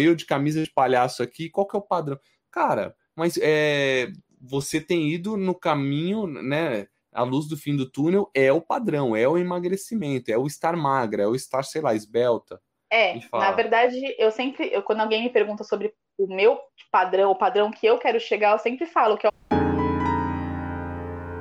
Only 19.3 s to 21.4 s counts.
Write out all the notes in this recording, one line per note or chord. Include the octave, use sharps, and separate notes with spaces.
F2 D3 G#3 D#4 G#5
B5
B5
A#5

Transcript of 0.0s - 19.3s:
Eu de camisa de palhaço aqui, qual que é o padrão? Cara, mas é, você tem ido no caminho, né? A luz do fim do túnel é o padrão, é o emagrecimento, é o estar magra, é o estar, sei lá, esbelta. É, na verdade, eu sempre, eu, quando alguém me pergunta sobre o meu padrão, o padrão que eu quero chegar, eu sempre falo que é